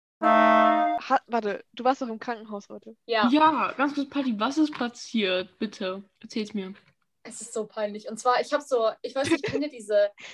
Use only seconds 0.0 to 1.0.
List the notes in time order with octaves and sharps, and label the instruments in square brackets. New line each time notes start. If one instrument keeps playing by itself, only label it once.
[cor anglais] A3 [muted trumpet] D#4 [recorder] F5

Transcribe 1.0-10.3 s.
Ha warte, du warst doch im Krankenhaus heute. Ja, Ja, ganz kurz, Patty, was ist passiert? Bitte, erzähl's mir. Es ist so peinlich. Und zwar, ich habe so, ich weiß nicht, kennt ihr diese,